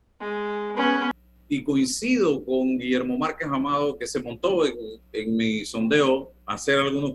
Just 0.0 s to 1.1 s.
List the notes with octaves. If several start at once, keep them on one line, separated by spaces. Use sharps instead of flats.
G#3
B3 C#4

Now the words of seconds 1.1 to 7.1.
y coincido con Guillermo Márquez Amado, que se montó en, mi sondeo a hacer algunos